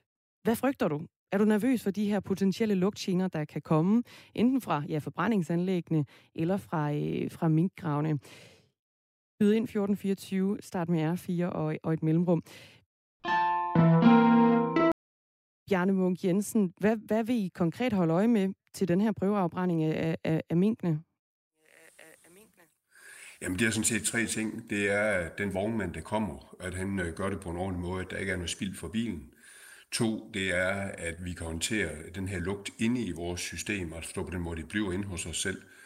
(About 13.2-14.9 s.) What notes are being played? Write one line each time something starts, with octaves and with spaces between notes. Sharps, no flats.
F4 A5
E3
E3 A#3 C4 A#4
E4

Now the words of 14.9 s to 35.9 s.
Bjarne Munk Jensen, hvad, hvad vil I konkret holde øje med til den her prøveafbrænding af, af, af minkene? Jamen, det er sådan set tre ting. Det er, at den vognmand, der kommer, at han øh, gør det på en ordentlig måde, at der ikke er noget spild for bilen. To, det er, at vi kan håndtere den her lugt inde i vores system, og stå på den måde, det bliver inde hos os selv.